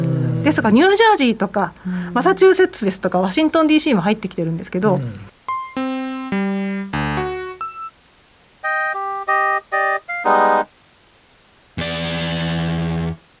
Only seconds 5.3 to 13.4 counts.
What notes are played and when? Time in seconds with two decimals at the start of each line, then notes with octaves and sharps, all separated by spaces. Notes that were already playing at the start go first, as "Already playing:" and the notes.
5.48 C6
5.77 C4
6.32 G3
6.93 D2
7.17 F#4
7.61 E6
8.64 D#5 G5
8.94 G4
9.28 G4 D#5
9.72 G4 D5 D#5
10.09 F5
10.25 G3 G#3 B3 D#4
11.78 E2 D5